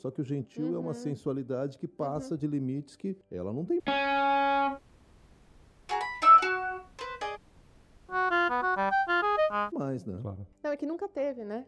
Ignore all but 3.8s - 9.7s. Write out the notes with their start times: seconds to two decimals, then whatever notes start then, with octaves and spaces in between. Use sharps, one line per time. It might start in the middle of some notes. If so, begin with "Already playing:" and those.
3.88 C#4
5.89 F#4 G#4 A#5
6.01 B5
6.22 D#4 D5 E5 E6
6.38 F#4 F#5
6.99 B4 C5
7.21 G#4 D5 D#5
8.11 F#4
8.31 F4
8.50 B3
8.63 F#4
8.77 G3
8.91 G5
9.08 F4
9.22 G#4
9.37 D#5
9.52 G#3